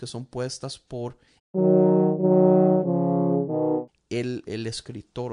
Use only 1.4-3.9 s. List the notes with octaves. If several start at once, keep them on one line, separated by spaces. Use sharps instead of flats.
D#3 F#3
D#3 F#3
C#3 F3
B2 D#3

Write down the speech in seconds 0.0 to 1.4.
que son puestas por